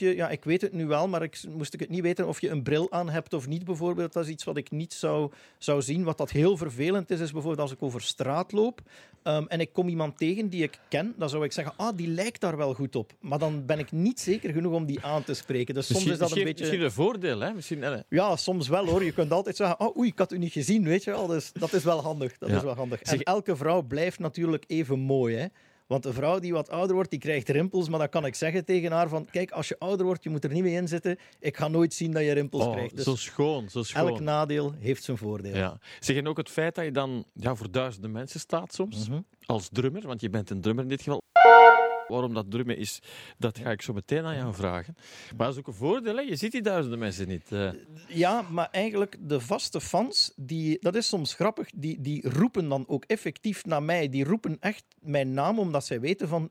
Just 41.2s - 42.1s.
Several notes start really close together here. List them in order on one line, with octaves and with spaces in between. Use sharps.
F5 F#5 A#4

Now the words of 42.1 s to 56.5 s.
Waarom dat drummen is, dat ga ik zo meteen aan jou vragen. Maar dat is ook een voordeel? Je ziet die duizenden mensen niet. Uh. Ja, maar eigenlijk de vaste fans, die, dat is soms grappig, die, die roepen dan ook effectief naar mij. Die roepen echt mijn naam, omdat zij weten van...